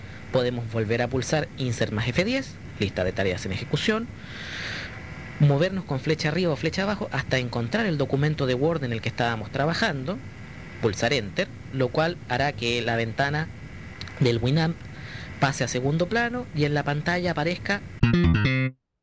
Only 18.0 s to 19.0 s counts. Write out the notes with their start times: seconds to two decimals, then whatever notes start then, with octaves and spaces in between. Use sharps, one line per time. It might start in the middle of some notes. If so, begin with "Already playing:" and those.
18.03 A#2
18.13 F3
18.24 E2
18.34 G#2
18.45 C3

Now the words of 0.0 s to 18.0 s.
podemos volver a pulsar Insert más F10, lista de tareas en ejecución, movernos con flecha arriba o flecha abajo hasta encontrar el documento de Word en el que estábamos trabajando, pulsar Enter, lo cual hará que la ventana del Winamp pase a segundo plano y en la pantalla aparezca